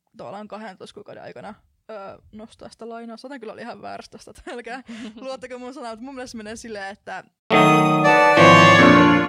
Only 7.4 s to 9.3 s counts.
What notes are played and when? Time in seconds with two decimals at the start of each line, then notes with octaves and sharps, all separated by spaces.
7.51 D#3 F#3 A3 D#6
8.04 B4 D5 F#5 A5
8.37 G#1 E3 F3 C5 C#5 C6
8.79 F2 A#2 D4 F4